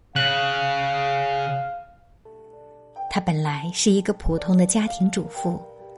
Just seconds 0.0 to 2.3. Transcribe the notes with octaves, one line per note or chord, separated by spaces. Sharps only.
C#3 F5 F#6